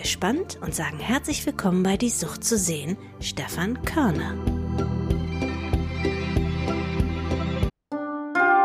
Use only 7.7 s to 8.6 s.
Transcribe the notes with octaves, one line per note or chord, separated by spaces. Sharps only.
D4
F4 G4